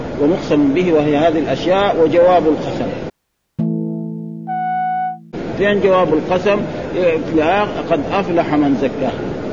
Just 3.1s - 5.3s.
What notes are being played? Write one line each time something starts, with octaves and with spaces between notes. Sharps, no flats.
E3 A3
F#5